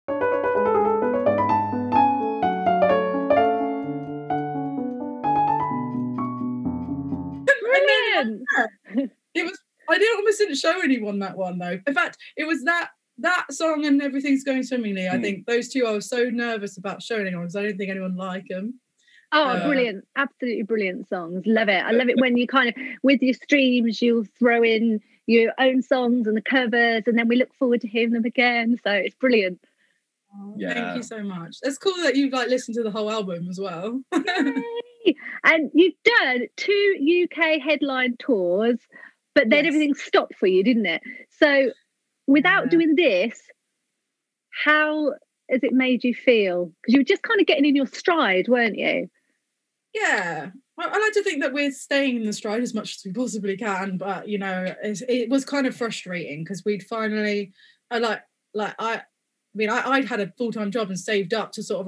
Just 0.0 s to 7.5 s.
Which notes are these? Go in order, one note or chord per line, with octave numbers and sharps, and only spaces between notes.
D4 C#5
B4
D4 C#5
B4
G#3 B4
A4
G#3 G#4
A4
B3 B4
C#5
G#2 D5
B5
G#2 A5
B3
A5
C#4 G#5
A3
F#3 F#5
F#3 F5
D5
A3 C#5
C#4
D5
A3 F5
C#4
D3
D3
D3 F#5
C#4
B3
D4
D3 G#5
G#5
D3 A5
B5
B2
B2
B2 C#6
B2
F2
C#3
F2